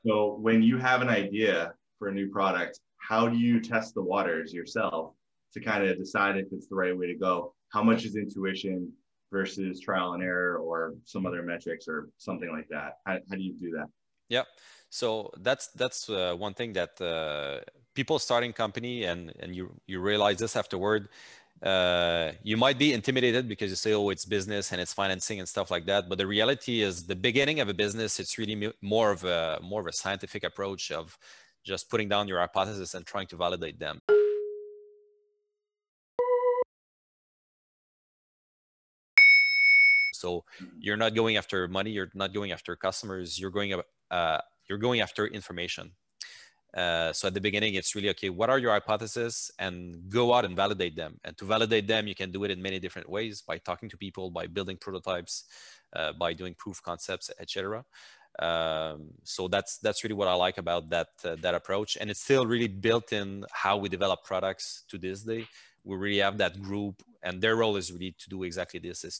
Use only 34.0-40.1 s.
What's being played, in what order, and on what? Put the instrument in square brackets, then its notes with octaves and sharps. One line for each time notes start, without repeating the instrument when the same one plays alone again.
[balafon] G#4
[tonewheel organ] B4
[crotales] C#7